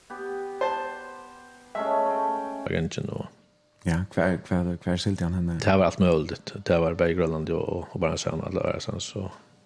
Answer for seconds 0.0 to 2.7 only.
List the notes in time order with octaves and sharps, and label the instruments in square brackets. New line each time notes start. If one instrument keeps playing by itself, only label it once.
[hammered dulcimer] B3 G4
[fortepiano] C5 A5
[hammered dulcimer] G#3 A3 C#4 [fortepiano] E5
[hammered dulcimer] A3 G5